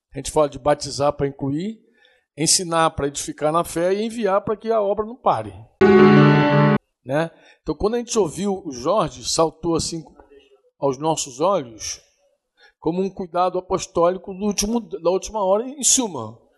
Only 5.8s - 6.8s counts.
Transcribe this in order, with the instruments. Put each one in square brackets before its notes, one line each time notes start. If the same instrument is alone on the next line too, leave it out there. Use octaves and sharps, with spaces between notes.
[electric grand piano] G#3 [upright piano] F#4
[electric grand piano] D3
D4
D3
G#3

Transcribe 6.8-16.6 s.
Né? Então, quando a gente ouviu o Jorge, saltou assim aos nossos olhos como um cuidado apostólico do último, da última hora, em suma.